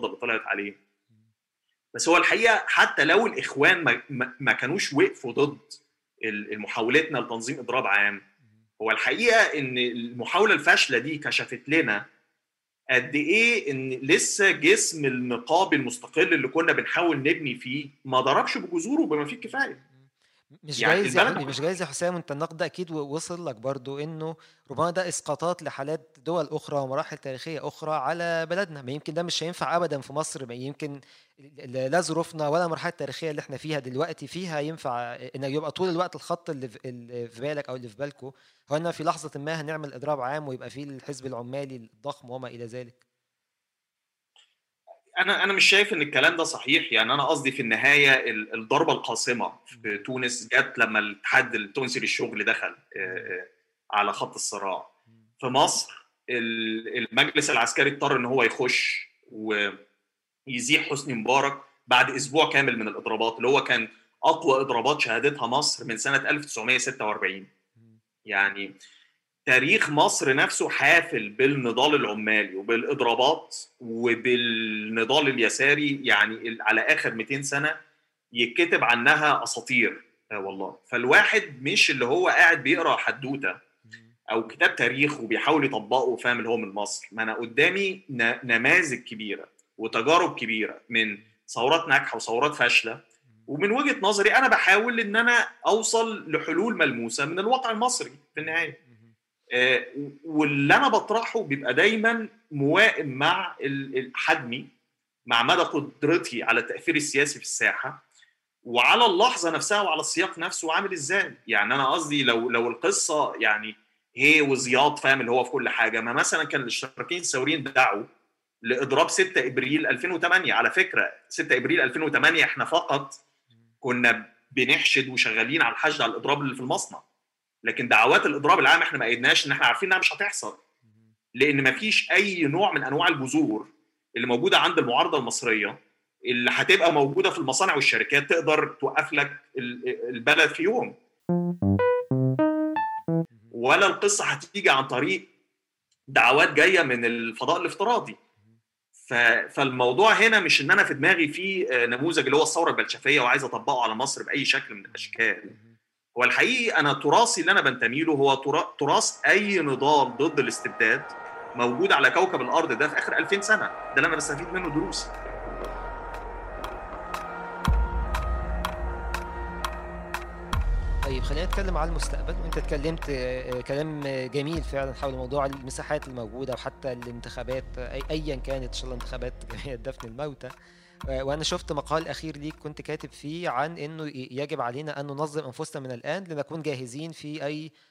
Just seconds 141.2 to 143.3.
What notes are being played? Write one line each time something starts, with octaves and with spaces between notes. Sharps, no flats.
F3
G2
B4
C3
D#4
A5
E3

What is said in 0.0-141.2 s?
اللي طلعت عليه. بس هو الحقيقة حتى لو الإخوان ما, ما- كانوش وقفوا ضد محاولتنا لتنظيم إضراب عام هو الحقيقة إن المحاولة الفاشلة دي كشفت لنا قد إيه إن لسه جسم النقابي المستقل اللي كنا بنحاول نبني فيه ما ضربش بجذوره بما فيه الكفاية. مش يعني جايز حبيبي مش جايز يا حسام انت النقد ده أكيد وصل لك برضو إنه ربما ده إسقاطات لحالات دول أخرى ومراحل تاريخية أخرى على بلدنا. ما يمكن ده مش هينفع ابدا في مصر ما يمكن لا ظروفنا ولا المرحله التاريخية اللي إحنا فيها دلوقتي فيها ينفع ان يبقى طول الوقت الخط اللي في- اللي في بالك أو اللي في بالكم هو ان في لحظة ما هنعمل إضراب عام ويبقى فيه الحزب العمالي الضخم وما إلى ذلك. أنا أنا مش شايف إن الكلام ده صحيح. يعني أنا قصدي في النهاية ال- الضربة القاصمه في تونس جت لما الاتحاد التونسي للشغل دخل على خط الصراع. في مصر ال- المجلس العسكري اضطر إن هو يخش ويزيح حسني مبارك بعد أسبوع كامل من الإضرابات اللي هو كان أقوى إضرابات شهدتها مصر من سنة 1946 يعني تاريخ مصر نفسه حافل بالنضال العمالي وبالإضرابات وبالنضال اليساري يعني على آخر 200 سنة يتكتب عنها أساطير. آه والله. فالواحد مش اللي هو قاعد بيقرأ حدوتة أو كتاب تاريخ وبيحاول يطبقه فاهم اللي هو من مصر. ما أنا قدامي نماذج كبيرة وتجارب كبيرة من ثورات ناجحة وثورات فاشلة. ومن وجهة نظري أنا بحاول إن أنا أوصل لحلول ملموسة من الواقع المصري في النهاية. واللي أنا بطرحه بيبقى دايما موائم مع حجمي مع مدى قدرتي على التأثير السياسي في الساحة وعلى اللحظة نفسها وعلى السياق نفسه عامل إزاي. يعني أنا قصدي لو لو القصة يعني هي وزياط فاهم اللي هو في كل حاجة. ما مثلا كان الاشتراكيين الثوريين دعوا لإضراب 6 إبريل 2008 على فكرة 6 إبريل 2008 إحنا فقط كنا بنحشد وشغالين على الحشد على الإضراب اللي في المصنع. لكن دعوات الإضراب العام إحنا ما ايدناش إن إحنا عارفين إنها مش هتحصل. لأن ما فيش أي نوع من أنواع الجذور اللي موجودة عند المعارضة المصرية اللي هتبقى موجودة في المصانع والشركات تقدر توقف لك ال- البلد في يوم.